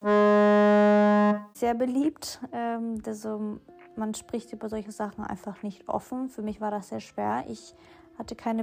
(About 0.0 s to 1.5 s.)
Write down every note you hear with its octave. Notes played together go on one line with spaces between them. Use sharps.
G#3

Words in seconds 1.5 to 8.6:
sehr beliebt. Ähm, also man spricht über solche Sachen einfach nicht offen. Für mich war das sehr schwer. Ich hatte keine